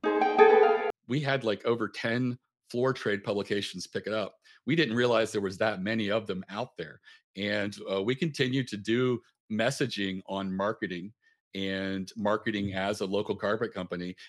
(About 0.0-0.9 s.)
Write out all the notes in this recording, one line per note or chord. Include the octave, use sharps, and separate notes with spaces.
D#4 G#4 C5
G5
G#4 A4 G5
B4
F5